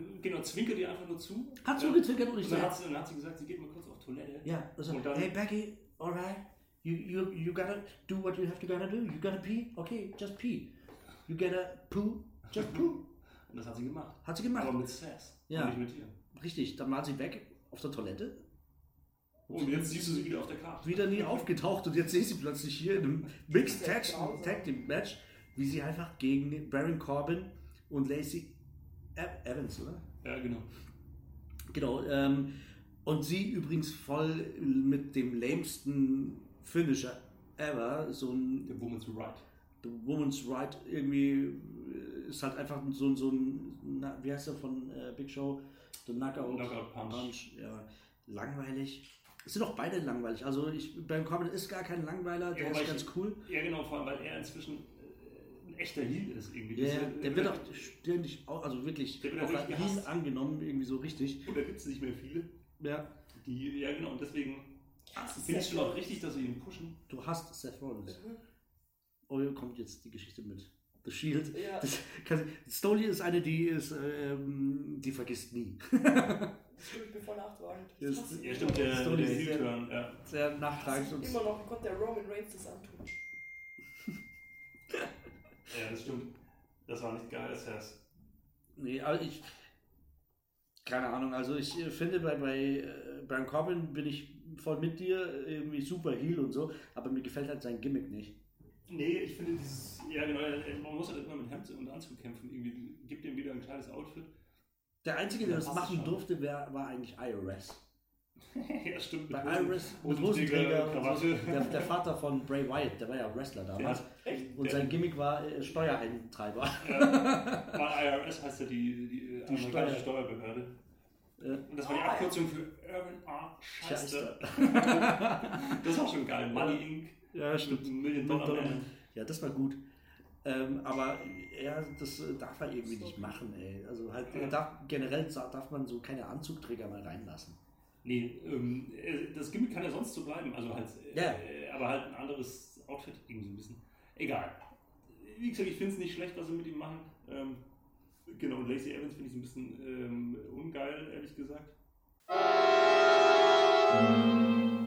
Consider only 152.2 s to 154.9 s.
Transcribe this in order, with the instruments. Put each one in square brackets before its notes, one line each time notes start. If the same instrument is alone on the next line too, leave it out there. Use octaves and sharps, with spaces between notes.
[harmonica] G3 F4 F#4 [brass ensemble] G#4 E5
[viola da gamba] A2 A#3 C5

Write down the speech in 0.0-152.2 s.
Genau, zwinkert ihr einfach nur zu. Hat Ja. zugezwinkert und ich Und dann so, hat, sie, dann hat sie gesagt, sie geht mal kurz auf Toilette. ja, also, Und dann- hey Becky, alright, you, you, you gotta do what you have to gotta do. You gotta pee, okay, just pee. You gotta poo, just poo. Und das hat sie gemacht. Hat sie gemacht. Aber mit Sass. Ja. Und nicht mit dir. Richtig, dann war sie weg auf der Toilette, Und jetzt siehst du sie wieder auf der Karte. wieder nie aufgetaucht und jetzt sehe ich sie plötzlich hier in einem Mixed Tag, Tag Team Match, wie sie einfach gegen Baron Corbin und Lacey Ev- Evans, oder? Ja, genau. Genau, ähm, und sie übrigens voll mit dem lamesten Finisher ever, so ein Der Woman's Right. The Woman's Right irgendwie äh, ist halt einfach so, ein- so ein, wie heißt der von äh, Big Show? The Knockout, Knockout Punch. Ja, langweilig. Es sind auch beide langweilig. Also ich, Baron Corbin ist gar kein Langweiler, der Ja, ist ganz ich- cool. Ja, genau, vor allem, weil er inzwischen äh, ein echter Heel ist irgendwie. Ja, ja- der wird auch ständig, auch, also wirklich, Der wird auch Heel angenommen, irgendwie so richtig. Und da gibt es nicht mehr viele. Ja, Die, ja, genau, und deswegen Das finde ich schon auch richtig, dass sie ihn pushen. du hast Seth Rollins. Oh, hier kommt jetzt die Geschichte mit The Shield. Ja. Das, kann, Stoli ist eine, die ist, ähm, die vergisst nie. Das würde ich mir voll nachtragen. Das- Das ich Ja, stimmt, der, Story der ist sehr- Heel-Turn. Ja. Sehr Das nachtragend hasse und immer noch, konnte der Roman Reigns das antun? ja, das stimmt. Das war nicht geil, Sass. Nee, aber ich. Keine Ahnung, also ich äh, finde bei, bei äh, Baron Corbin bin ich voll mit dir, irgendwie super Heal und so, aber mir gefällt halt sein Gimmick nicht. Nee, ich finde dieses, ja genau, man muss halt immer mit Hemd und Anzug kämpfen. Irgendwie gibt ihm wieder ein kleines Outfit. Der Einzige, der Ja, das machen durfte, wär, war eigentlich IRS. ja, stimmt. Bei Iris mit Hosenträger, und so. Der, der Vater von Bray Wyatt, der war ja Wrestler damals. Ja. Und Der- sein Gimmick war äh, Steuereintreiber. Weil IRS heißt ja die, die, äh, amerikanische Steuer- Steuerbehörde. Äh, Und das war die Ah, ja. Abkürzung für Urban R. Scheiße. Das war schon geil. Money Inc. Ja, stimmt. Million Dollar Man. Ja, das war gut. Ähm, aber ja, das äh, darf er irgendwie nicht machen, ey. Also halt, er darf, generell darf man so keine Anzugträger mal reinlassen. Nee, ähm, äh, das Gimmick kann ja sonst so bleiben. Also halt, Ja. äh, aber halt ein anderes Outfit irgendwie so ein bisschen. Egal. wie gesagt, ich finde es nicht schlecht, was sie mit ihm machen. Ähm, genau, und Lacey Evans finde ich ein bisschen ähm, ungeil, ehrlich gesagt.